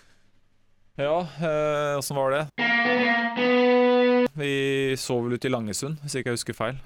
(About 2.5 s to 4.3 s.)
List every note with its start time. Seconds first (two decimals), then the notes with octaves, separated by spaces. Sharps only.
2.59 A#3
2.85 B3
2.97 B3
3.03 A#3
3.37 B3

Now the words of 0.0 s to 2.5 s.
Ja, eh, var det?